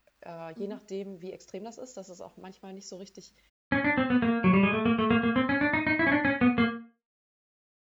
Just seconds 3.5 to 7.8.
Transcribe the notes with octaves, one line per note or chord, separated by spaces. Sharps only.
C#4
D4
C4
B3
A#3
F#3
G3
G#3
A3
A#3
A3
A#3
A#3
C4
C#4
D4
D#4
D#4
E4
C#4
D4
C#4
B3
A#3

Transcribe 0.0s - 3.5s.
äh, je mhm. nachdem, wie extrem das ist, das ist auch manchmal nicht so richtig